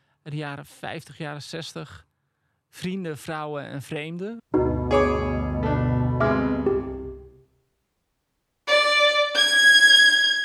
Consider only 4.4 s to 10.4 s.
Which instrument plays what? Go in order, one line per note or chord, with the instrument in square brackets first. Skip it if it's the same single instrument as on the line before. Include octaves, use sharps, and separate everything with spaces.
[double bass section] G1 D2 [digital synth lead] B2 [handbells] D#4 F#4
[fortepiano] G#4 C#5 D6
A3 D4
[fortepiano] C3 G#3 [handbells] E5 D6 F6
[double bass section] C2 [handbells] G4
[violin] D5
G#6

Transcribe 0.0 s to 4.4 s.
de jaren 50, jaren 60. Vrienden, vrouwen en vreemden,